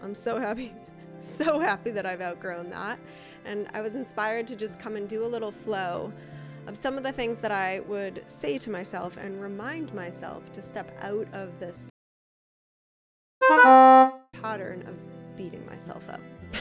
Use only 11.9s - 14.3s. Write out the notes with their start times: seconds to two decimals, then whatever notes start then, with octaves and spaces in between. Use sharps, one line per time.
13.42 C5
13.49 D#4
13.57 B4
13.64 C4